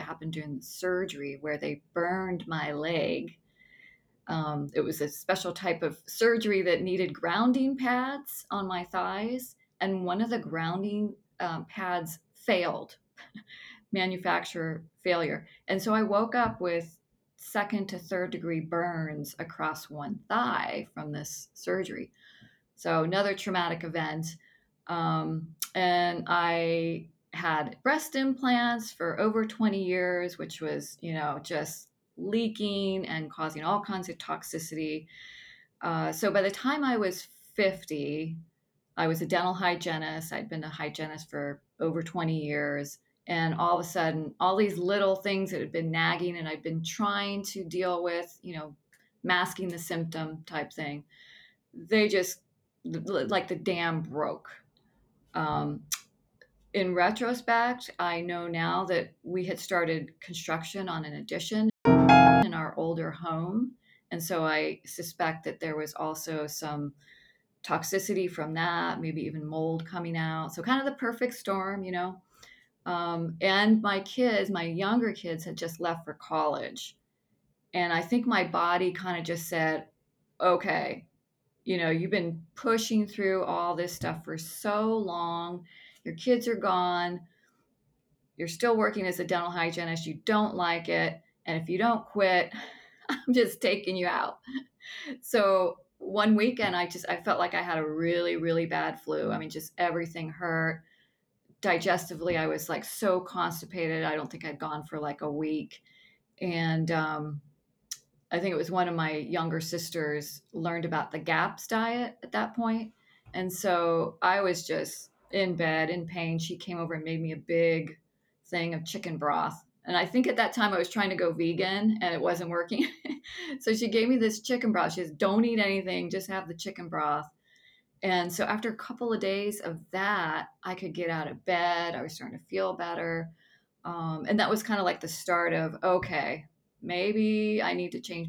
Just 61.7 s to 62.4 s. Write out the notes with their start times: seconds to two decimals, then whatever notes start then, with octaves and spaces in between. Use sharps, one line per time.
61.85 F2 C3 D#3 A#4
62.09 F5 G#5
62.27 G#5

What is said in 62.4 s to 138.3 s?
in our older home. And so I suspect that there was also some toxicity from that, maybe even mold coming out. So, kind of the perfect storm, you know. Um, and my kids, my younger kids, had just left for college. And I think my body kind of just said, okay, you know, you've been pushing through all this stuff for so long. Your kids are gone. You're still working as a dental hygienist. You don't like it. And if you don't quit, I'm just taking you out. So one weekend I just I felt like I had a really really bad flu. I mean just everything hurt. Digestively I was like so constipated. I don't think I'd gone for like a week. And um, I think it was one of my younger sisters learned about the GAPS diet at that point. And so I was just in bed in pain. She came over and made me a big thing of chicken broth and I think at that time I was trying to go vegan and it wasn't working. so she gave me this chicken broth. She says, Don't eat anything, just have the chicken broth. And so after a couple of days of that, I could get out of bed. I was starting to feel better. Um, and that was kind of like the start of okay, maybe I need to change